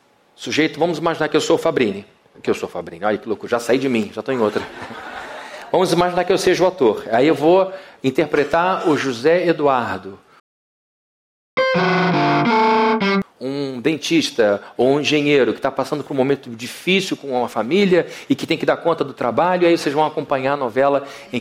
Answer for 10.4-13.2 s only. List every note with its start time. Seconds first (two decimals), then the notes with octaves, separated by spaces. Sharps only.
11.58 C5
11.75 F3 F#4
12.13 D3 F4
12.46 A#3 A4
13.02 G3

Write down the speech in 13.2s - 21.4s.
um dentista ou um engenheiro que está passando por um momento difícil com uma família e que tem que dar conta do trabalho, aí vocês vão acompanhar a novela em